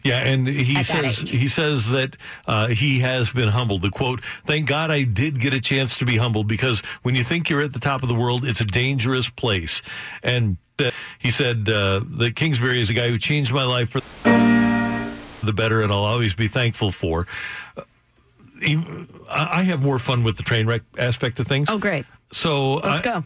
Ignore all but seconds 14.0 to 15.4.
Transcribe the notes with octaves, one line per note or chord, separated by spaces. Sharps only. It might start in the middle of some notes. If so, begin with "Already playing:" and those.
A#1 G3 A#3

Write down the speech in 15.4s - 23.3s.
the better, and I'll always be thankful for. I have more fun with the train wreck aspect of things. Oh, great. So Let's I, go.